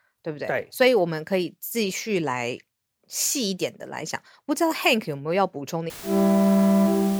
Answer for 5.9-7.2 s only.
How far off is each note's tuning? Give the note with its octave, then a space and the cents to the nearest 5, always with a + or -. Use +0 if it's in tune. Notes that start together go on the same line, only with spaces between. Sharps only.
G3 +0 E4 +15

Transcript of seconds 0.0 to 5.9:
对不对？对，所以我们可以继续来。细一点的来讲，不知道 Hank 有没有要补充的？